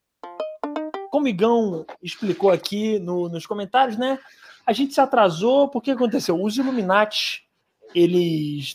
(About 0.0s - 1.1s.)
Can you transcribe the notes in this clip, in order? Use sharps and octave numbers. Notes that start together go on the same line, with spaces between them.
F3
D#5
D4
D#4
G4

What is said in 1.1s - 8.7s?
como o Igão explicou aqui no, nos comentários, né? A gente se atrasou, porque aconteceu? Os Illuminati, eles.